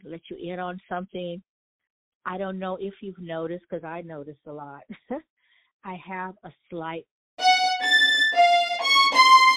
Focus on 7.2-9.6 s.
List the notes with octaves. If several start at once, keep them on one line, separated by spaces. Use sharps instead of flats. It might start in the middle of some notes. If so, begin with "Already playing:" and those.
F#5
A6
F5
C#6
C6